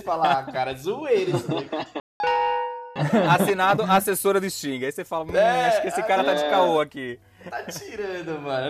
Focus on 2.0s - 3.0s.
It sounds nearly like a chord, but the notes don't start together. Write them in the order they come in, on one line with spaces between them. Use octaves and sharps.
G#5 B4 A#5